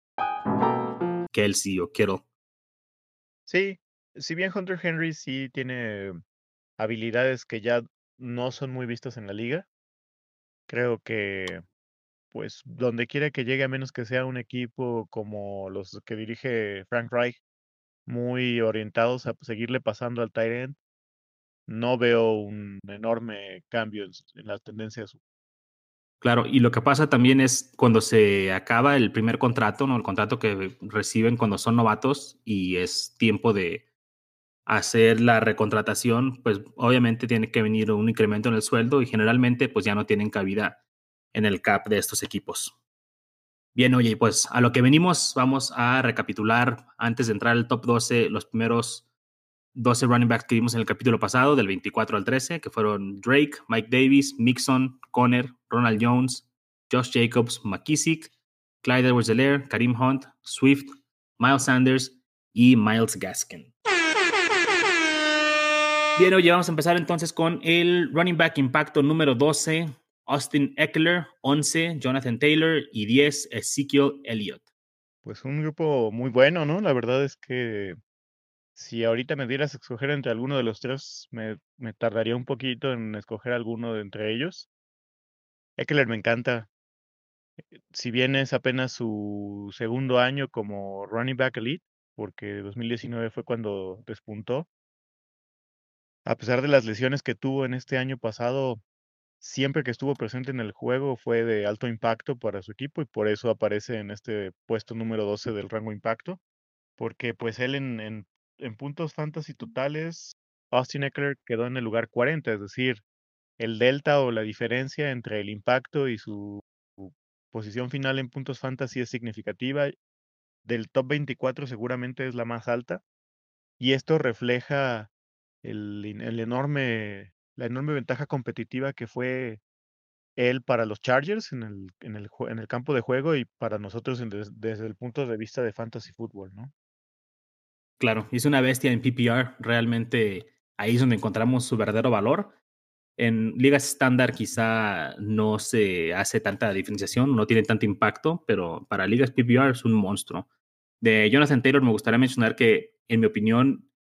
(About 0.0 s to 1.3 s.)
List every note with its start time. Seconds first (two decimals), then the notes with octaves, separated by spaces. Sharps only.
0.18 G5 G#5 D#6 F#6
0.45 A1 G#2 B2
0.60 B2 A#3 A4 G5 A#5 D6
1.01 F3